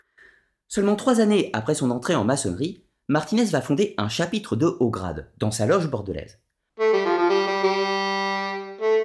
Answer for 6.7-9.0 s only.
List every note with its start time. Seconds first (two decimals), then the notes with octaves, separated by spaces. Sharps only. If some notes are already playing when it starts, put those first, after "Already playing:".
6.80 A3
6.93 G3
7.05 F3
7.18 F3
7.29 G3
7.47 G3
7.64 G3
8.81 A3